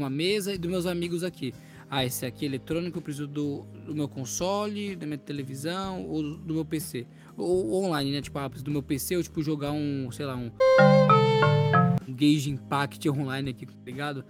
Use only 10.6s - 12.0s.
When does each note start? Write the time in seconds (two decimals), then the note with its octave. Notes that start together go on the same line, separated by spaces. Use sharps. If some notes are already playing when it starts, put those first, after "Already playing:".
Already playing: C5
10.78 D3 G3
11.10 C3 A4
11.42 A2 D3
11.74 C3 F3